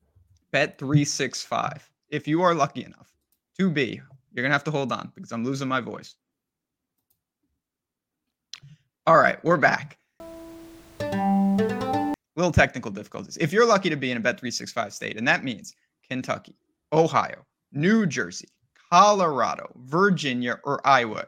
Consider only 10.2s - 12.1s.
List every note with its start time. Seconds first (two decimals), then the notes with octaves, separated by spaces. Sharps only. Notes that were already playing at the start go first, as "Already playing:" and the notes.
Already playing: E4
11.00 D4
11.12 G3
11.58 A3
11.69 B3
11.81 C4
11.93 D4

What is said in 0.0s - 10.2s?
Bet 365. If you are lucky enough to be, you're to have to hold on because I'm losing my voice. All right, we're back.